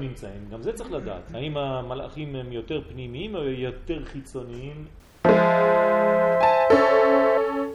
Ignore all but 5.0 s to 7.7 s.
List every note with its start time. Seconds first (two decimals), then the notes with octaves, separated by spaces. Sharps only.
5.25 F3 G#3 C5 E5
6.41 G#5 A5
6.70 C#4 A4